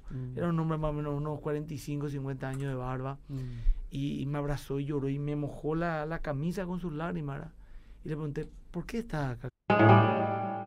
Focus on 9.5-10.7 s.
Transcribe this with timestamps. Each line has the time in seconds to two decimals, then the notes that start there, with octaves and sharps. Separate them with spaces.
9.70 G#3
9.79 A2
9.89 G3